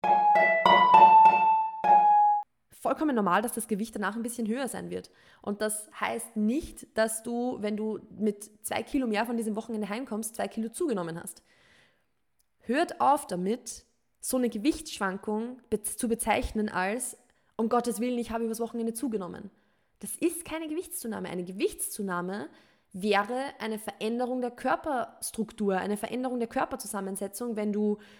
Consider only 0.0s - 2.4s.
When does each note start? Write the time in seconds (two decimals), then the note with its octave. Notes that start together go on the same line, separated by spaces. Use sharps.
0.04 G#5
0.35 E5
0.66 B5
0.94 A5
1.25 A5
1.84 G#5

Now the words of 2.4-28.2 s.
vollkommen normal, dass das Gewicht danach ein bisschen höher sein wird. Und das heißt nicht, dass du, wenn du mit zwei Kilo mehr von diesem Wochenende heimkommst, zwei Kilo zugenommen hast. Hört auf damit, so eine Gewichtsschwankung zu bezeichnen als, um Gottes Willen, ich habe übers Wochenende zugenommen. Das ist keine Gewichtszunahme. Eine Gewichtszunahme wäre eine Veränderung der Körperstruktur, eine Veränderung der Körperzusammensetzung, wenn du